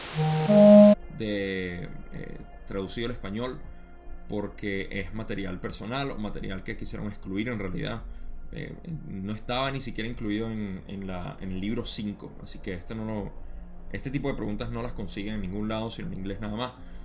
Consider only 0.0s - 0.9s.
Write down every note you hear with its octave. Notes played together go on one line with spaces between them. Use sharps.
D#3
G#3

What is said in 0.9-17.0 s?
de eh, traducido al español porque es material personal o material que quisieron excluir en realidad. no estaba ni siquiera incluido en, el libro 5, así que este este tipo de preguntas no las consiguen en ningún lado, sino en inglés nada más.